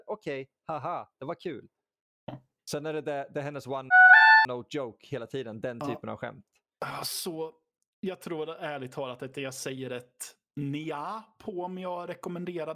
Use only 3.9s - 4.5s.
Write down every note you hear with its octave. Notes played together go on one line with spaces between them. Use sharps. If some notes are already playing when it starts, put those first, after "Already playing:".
F#5
F#5
A5